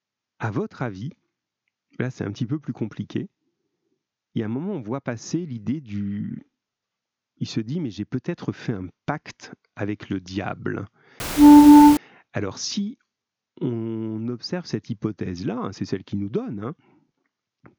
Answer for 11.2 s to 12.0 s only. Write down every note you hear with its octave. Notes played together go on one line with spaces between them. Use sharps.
D4
D4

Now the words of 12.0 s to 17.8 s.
Alors, si on observe cette hypothèse-là, hein, c'est celle qui nous donne, hein.